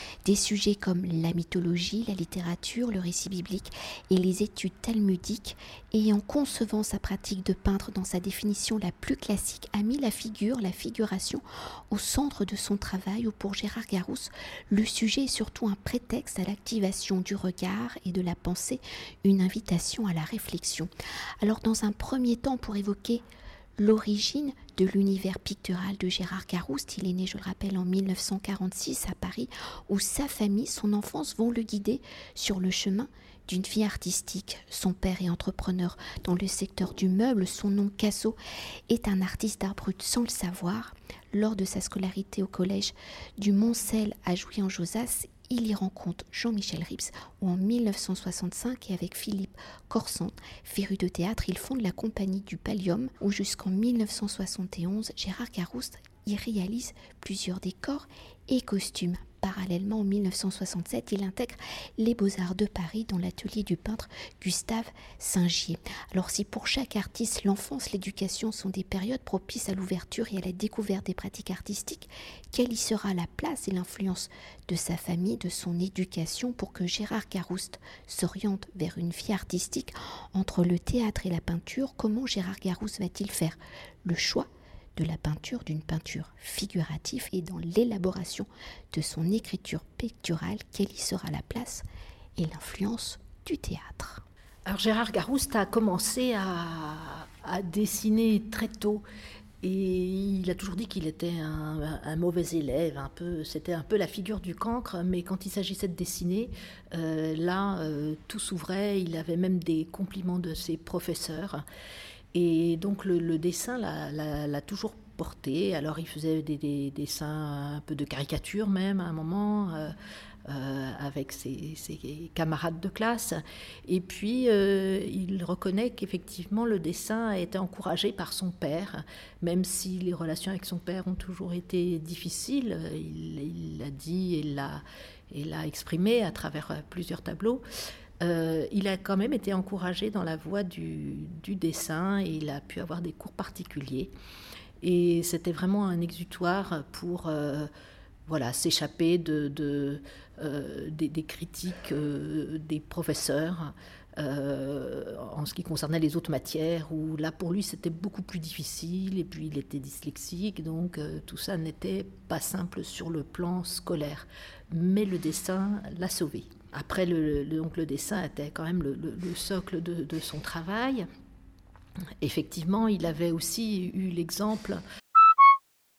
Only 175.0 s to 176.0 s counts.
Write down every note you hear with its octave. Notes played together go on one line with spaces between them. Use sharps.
E6
C#6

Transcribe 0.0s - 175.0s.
des sujets comme la mythologie, la littérature, le récit biblique et les études talmudiques, et en concevant sa pratique de peintre dans sa définition la plus classique, a mis la figure, la figuration au centre de son travail, où pour Gérard Garouste, le sujet est surtout un prétexte à l'activation du regard et de la pensée, une invitation à la réflexion. Alors dans un premier temps, pour évoquer l'origine de l'univers pictural de Gérard Garouste. Il est né, je le rappelle, en 1946 à Paris, où sa famille, son enfance vont le guider sur le chemin d'une vie artistique. Son père est entrepreneur dans le secteur du meuble. Son nom, Casso, est un artiste d'art brut sans le savoir. Lors de sa scolarité au collège du Montcel à Jouy-en-Josas, il y rencontre Jean-Michel Rips, où en 1965, et avec Philippe Corsan, féru de théâtre, il fonde la compagnie du Pallium, où jusqu'en 1971, Gérard Garouste y réalise plusieurs décors et costumes. Parallèlement, en 1967, il intègre les Beaux-Arts de Paris dans l'atelier du peintre Gustave Saint-Gier. Alors si pour chaque artiste, l'enfance, l'éducation sont des périodes propices à l'ouverture et à la découverte des pratiques artistiques, quelle y sera la place et l'influence de sa famille, de son éducation pour que Gérard Garouste s'oriente vers une vie artistique entre le théâtre et la peinture? Comment Gérard Garouste va-t-il faire le choix de la peinture, d'une peinture figurative et dans l'élaboration de son écriture picturale, quelle y sera la place et l'influence du théâtre. Alors Gérard Garouste a commencé à, dessiner très tôt et il a toujours dit qu'il était un, mauvais élève, un peu, c'était un peu la figure du cancre, mais quand il s'agissait de dessiner, euh, là, euh, tout s'ouvrait, il avait même des compliments de ses professeurs. Et donc le, dessin l'a toujours porté. Alors il faisait des, dessins un peu de caricature même à un moment. Euh, euh, avec ses, camarades de classe. Et puis, euh, il reconnaît qu'effectivement, le dessin a été encouragé par son père, même si les relations avec son père ont toujours été difficiles. Il l'a dit et l'a exprimé à travers plusieurs tableaux. Euh, il a quand même été encouragé dans la voie du, dessin et il a pu avoir des cours particuliers. Et c'était vraiment un exutoire pour euh, voilà, s'échapper de, euh, des, critiques des professeurs en ce qui concernait les autres matières, où là pour lui c'était beaucoup plus difficile, et puis il était dyslexique, donc tout ça n'était pas simple sur le plan scolaire. Mais le dessin l'a sauvé. Après, le, donc le dessin était quand même le, socle de, son travail. Effectivement, il avait aussi eu l'exemple